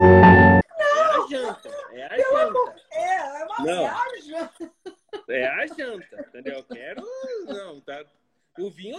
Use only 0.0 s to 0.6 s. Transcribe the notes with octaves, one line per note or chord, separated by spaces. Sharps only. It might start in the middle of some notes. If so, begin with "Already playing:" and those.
Already playing: F#2 F#3 A5
F#2 A5